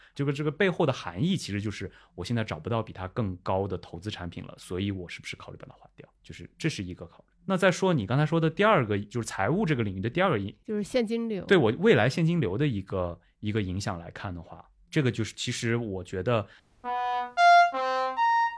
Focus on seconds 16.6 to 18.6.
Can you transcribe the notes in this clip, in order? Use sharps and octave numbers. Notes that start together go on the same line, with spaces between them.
B3
F5
C4
A#5